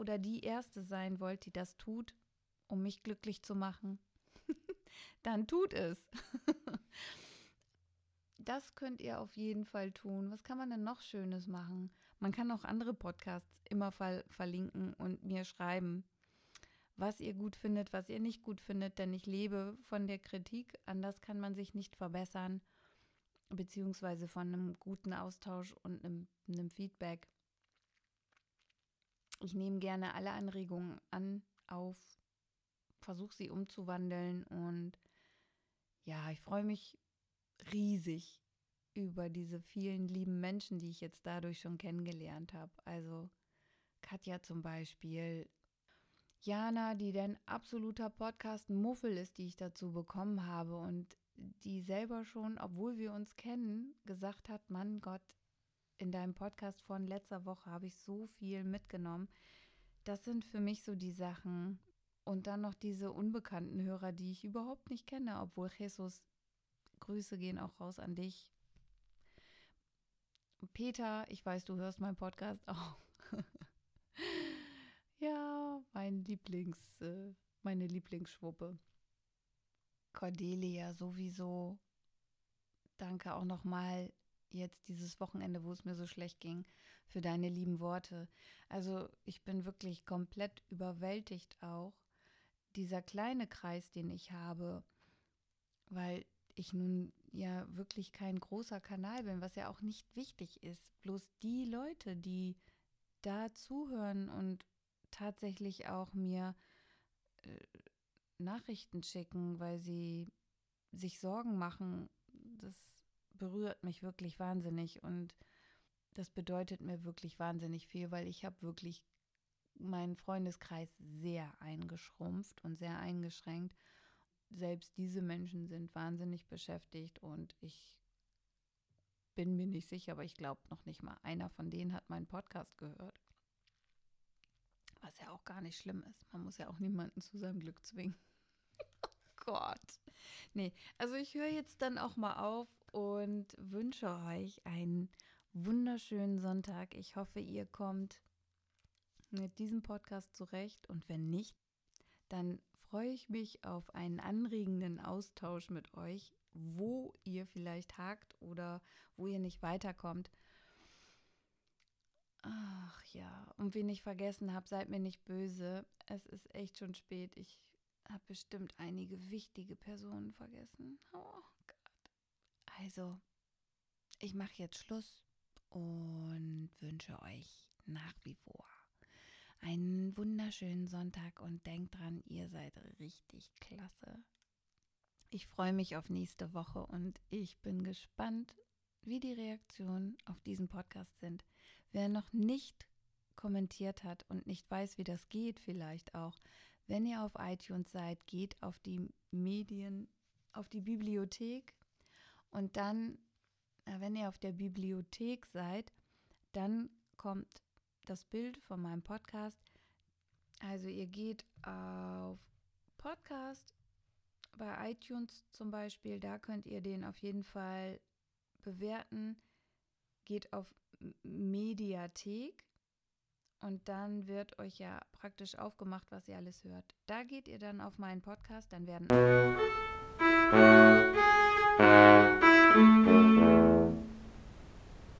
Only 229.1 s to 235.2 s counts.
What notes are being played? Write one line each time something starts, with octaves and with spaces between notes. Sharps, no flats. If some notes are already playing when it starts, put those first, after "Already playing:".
Already playing: B2
F#4
A4
E4
A2 F#4
G#4
G#2 F#4
E4
A3
F#2 A3
E2